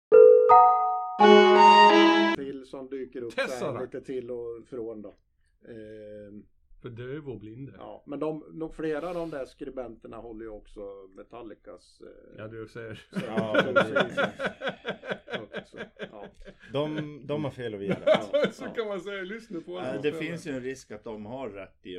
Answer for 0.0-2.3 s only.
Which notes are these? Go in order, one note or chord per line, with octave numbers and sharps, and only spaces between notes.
A4 B4
F#5 A#5 D#6
G#3 F#4 G#5
A#5
E4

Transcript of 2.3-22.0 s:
till som dyker upp lite till och från då. Ehm, För döva och blinda. ja, men de, de, flera av de där skribenterna håller ju också Metallicas eh, Ja, du ser. Ja, också. Ja. De, de har fel och vi. Ja, så ja. kan man säga, lyssna på dem. Det finns ju en risk att de har rätt i